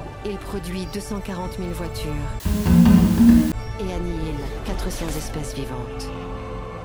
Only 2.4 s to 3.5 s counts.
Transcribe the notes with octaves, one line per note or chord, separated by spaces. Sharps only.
G#3
D#2 F3
G#3
E4
A#3
D#4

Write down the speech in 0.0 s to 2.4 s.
il produit 240 000 voitures